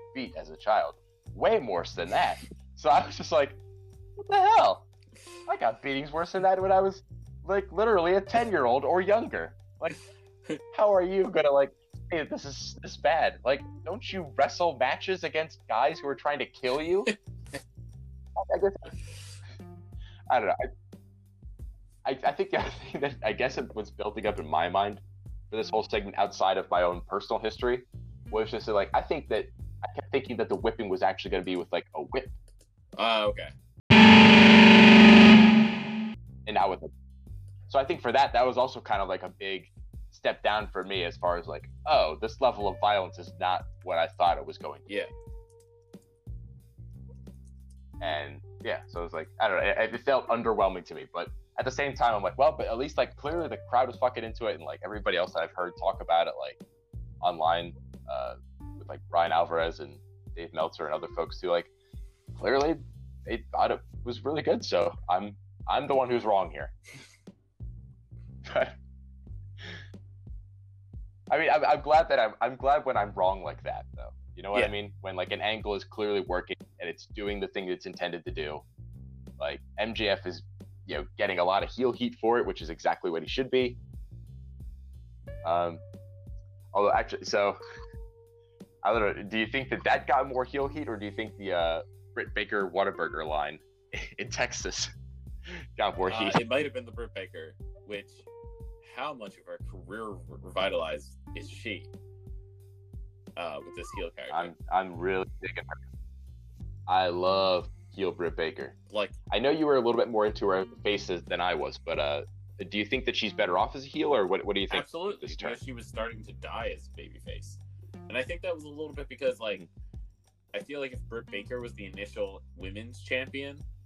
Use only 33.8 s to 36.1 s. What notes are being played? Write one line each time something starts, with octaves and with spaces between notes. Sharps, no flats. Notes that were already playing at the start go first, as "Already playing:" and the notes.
G3 A3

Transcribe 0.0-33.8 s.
beat as a child. Way worse than that. So I was just like, what the hell? I got beatings worse than that when I was like literally a 10 year old or younger. Like, how are you gonna like, hey, this is this bad? Like, don't you wrestle matches against guys who are trying to kill you? I guess I don't know. I, I, I think the other thing that I guess it was building up in my mind for this whole segment outside of my own personal history was just that, like I think that I kept thinking that the whipping was actually going to be with like a whip Oh, okay.